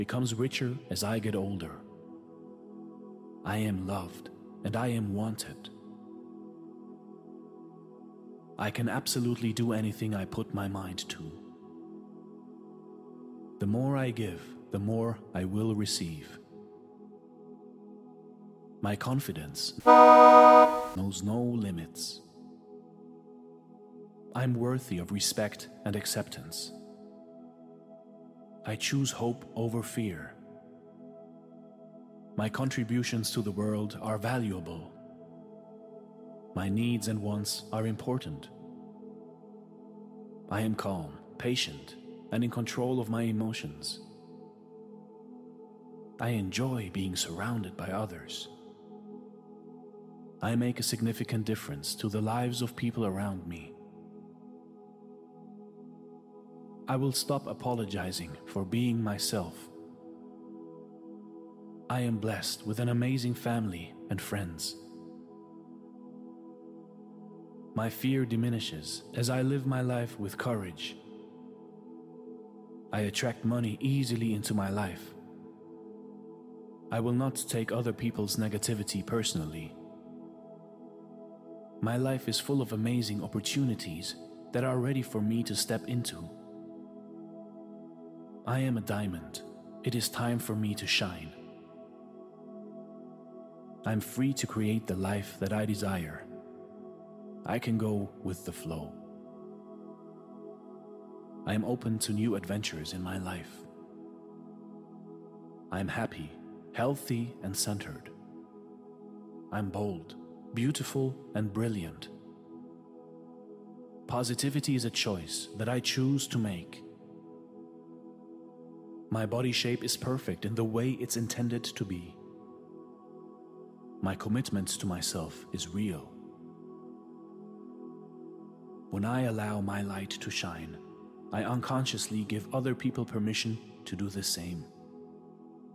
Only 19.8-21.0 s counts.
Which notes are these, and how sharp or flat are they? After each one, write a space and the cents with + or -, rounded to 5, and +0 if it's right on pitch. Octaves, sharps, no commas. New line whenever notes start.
B3 +0 D#4 +0 B4 -20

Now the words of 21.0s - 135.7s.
knows no limits. I'm worthy of respect and acceptance. I choose hope over fear. My contributions to the world are valuable. My needs and wants are important. I am calm, patient, and in control of my emotions. I enjoy being surrounded by others. I make a significant difference to the lives of people around me. I will stop apologizing for being myself I am blessed with an amazing family and friends. My fear diminishes as I live my life with courage. I attract money easily into my life. I will not take other people's negativity personally. My life is full of amazing opportunities that are ready for me to step into. I am a diamond. It is time for me to shine. I'm free to create the life that I desire. I can go with the flow. I am open to new adventures in my life. I'm happy, healthy, and centered. I'm bold, beautiful, and brilliant. Positivity is a choice that I choose to make. My body shape is perfect in the way it's intended to be. My commitment to myself is real. When I allow my light to shine, I unconsciously give other people permission to do the same.